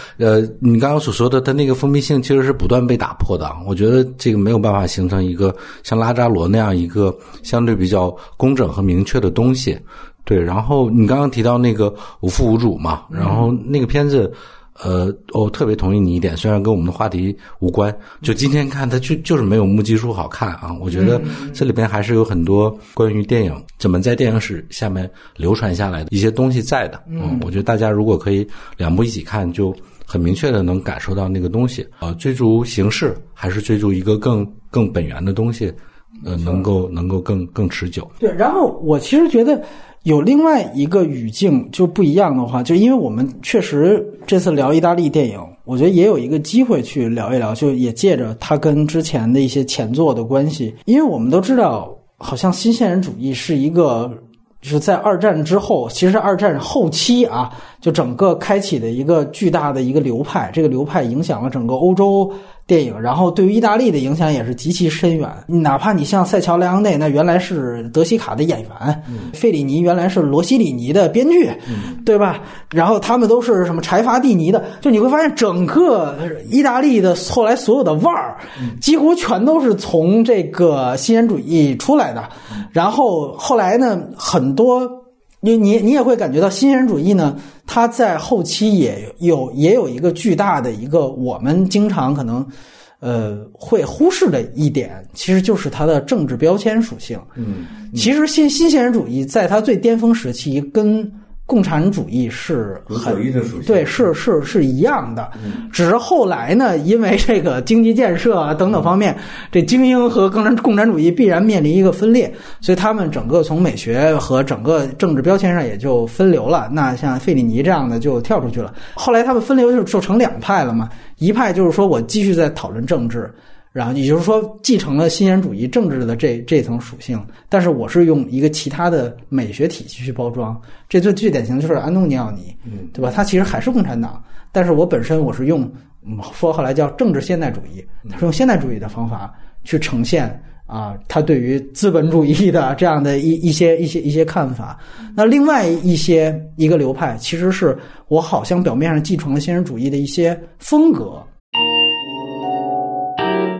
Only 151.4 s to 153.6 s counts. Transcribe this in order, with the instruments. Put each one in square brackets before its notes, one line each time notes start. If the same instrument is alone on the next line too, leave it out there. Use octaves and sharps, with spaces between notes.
[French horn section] A#2 D#3 A#3 [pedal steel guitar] A#5
[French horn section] D2 C3 C#4
[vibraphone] F#5
[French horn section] D2 F#3 [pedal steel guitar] E4 G4 A#4